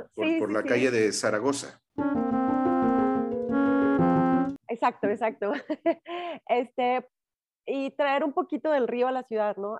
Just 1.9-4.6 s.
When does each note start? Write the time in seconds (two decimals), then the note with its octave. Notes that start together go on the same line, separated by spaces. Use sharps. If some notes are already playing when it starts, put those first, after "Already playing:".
1.98 C#4 D4
2.15 A#3 C4
2.31 A#3 C4
2.48 D4
2.65 F4
2.82 A#3
2.98 G#4
3.15 A#3
3.31 B4
3.49 A#3 C#4
3.66 B4
3.82 G#4
3.98 F3 C4
4.16 F3
4.33 C#4